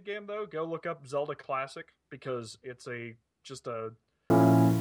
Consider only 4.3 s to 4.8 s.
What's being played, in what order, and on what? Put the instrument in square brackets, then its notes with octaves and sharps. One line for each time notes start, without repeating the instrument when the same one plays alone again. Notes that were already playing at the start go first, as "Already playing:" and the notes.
Already playing: [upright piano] A#2 F3 C#4 E4 [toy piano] A4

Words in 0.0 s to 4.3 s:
game though, go look up Zelda Classic because it's a just a